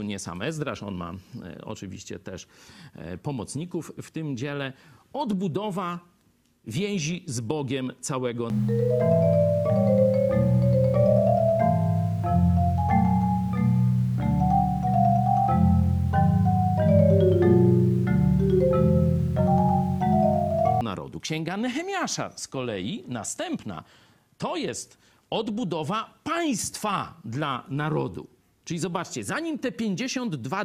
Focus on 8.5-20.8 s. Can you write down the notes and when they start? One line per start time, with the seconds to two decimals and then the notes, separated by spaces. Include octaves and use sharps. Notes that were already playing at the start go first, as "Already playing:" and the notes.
Already playing: B2 G#3
8.69 A#4
8.79 B4
8.90 D#5
9.00 G#2 E3 A3 E5
9.12 E5
9.22 D5
9.33 D5
9.65 A#2 G3 D#5
9.76 C#5
9.87 C5
9.98 C5
10.14 C#5
10.29 E2 B2 F#3 A3
10.62 C#5
10.73 C5
10.84 C#5
10.94 A#2 G3 D5
11.06 D#5
11.16 E5
11.27 F5
11.37 E5
11.49 E5
11.60 G#2 E3 A3 F5
12.24 F2 C3 F3 F5
12.57 F5
12.78 G#5
12.89 A#2 F#3 A3 G5
13.05 G#5
13.22 G#5
13.53 B2 F#3 A3
14.18 D2 D3 F#3 A3
14.40 F#5
14.50 G5
14.83 B2 G3 F#5
14.94 F5
15.05 F5
15.16 F#5
15.26 G5
15.37 G5
15.48 F2 C3 F3 G#3 G5
16.13 G#2 D#3 F#3 G5
16.45 F#5
16.77 G2 E3 G#3 D#5
16.89 D5
16.99 C#5
17.10 G4
17.21 F#4
17.32 F4
17.42 B2 F#3 A3 G#4
18.07 D2 D3 F#3 A3
18.40 G4
18.50 F#4
18.61 C5
18.71 F2 C3 E3 G#3
19.36 F#2 C#3 F#3 D#5
19.47 G5
19.58 G#5
19.69 G5
20.01 F#2 D#3 G#3 F#5
20.12 E5
20.23 D#5
20.33 F5
20.51 E5
20.59 F5
20.65 A#2 F#5